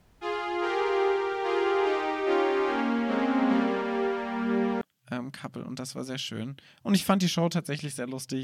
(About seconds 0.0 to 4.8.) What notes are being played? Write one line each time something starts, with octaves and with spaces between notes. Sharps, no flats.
F4 G#4
G4 A#4
F4 G#4
D#4 G4
C#4 F4
A#3 C#4
G#3 C4
G3 A#3
G3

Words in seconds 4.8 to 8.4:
ähm, Couple und das war sehr schön. Und ich fand die Show tatsächlich sehr lustig.